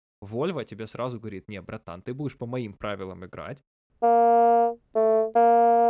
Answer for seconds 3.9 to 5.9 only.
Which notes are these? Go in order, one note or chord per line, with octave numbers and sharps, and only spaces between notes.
A#3
A3
A#3